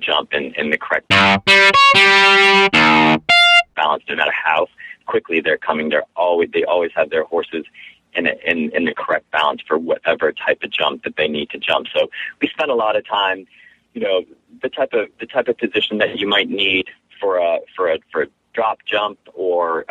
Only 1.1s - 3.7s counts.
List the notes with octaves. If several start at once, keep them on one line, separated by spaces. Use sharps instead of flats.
G2
G3
C#5
G3
D#2
F5